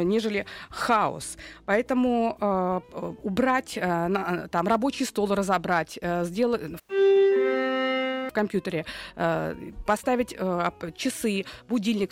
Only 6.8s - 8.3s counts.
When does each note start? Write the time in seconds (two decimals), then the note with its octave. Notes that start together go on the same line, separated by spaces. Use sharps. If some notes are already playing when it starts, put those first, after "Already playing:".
6.91 G4
7.35 C4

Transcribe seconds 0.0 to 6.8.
нежели хаос. Поэтому э, убрать, э, на, там, рабочий стол разобрать, э, сделать